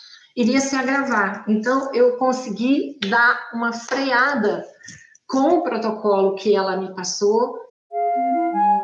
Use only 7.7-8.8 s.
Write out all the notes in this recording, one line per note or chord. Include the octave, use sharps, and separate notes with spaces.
G#4 F5
C4
E4
G3 G#5